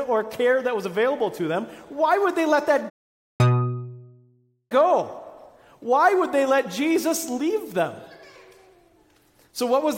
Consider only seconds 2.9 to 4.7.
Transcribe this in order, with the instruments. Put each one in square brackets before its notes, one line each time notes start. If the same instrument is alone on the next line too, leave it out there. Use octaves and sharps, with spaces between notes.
[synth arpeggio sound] B2 D#6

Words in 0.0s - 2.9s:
or care that was available to them. Why would they let that